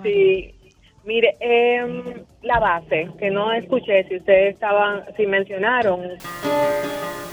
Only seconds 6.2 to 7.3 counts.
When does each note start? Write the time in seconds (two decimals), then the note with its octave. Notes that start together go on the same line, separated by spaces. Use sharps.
6.24 F3
6.43 G#3 D4 G#4
6.62 F3
6.83 G#3 D4 G#4
7.02 F3